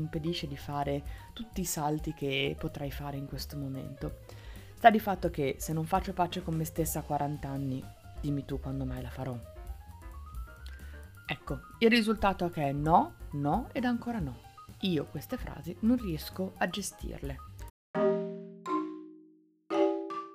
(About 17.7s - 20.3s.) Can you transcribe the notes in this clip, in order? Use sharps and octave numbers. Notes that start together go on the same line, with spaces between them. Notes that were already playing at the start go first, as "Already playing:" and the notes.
F3 A3 C4 G4
D#4 F#4 C6
E4 G4 D5 F#5 G#5
D6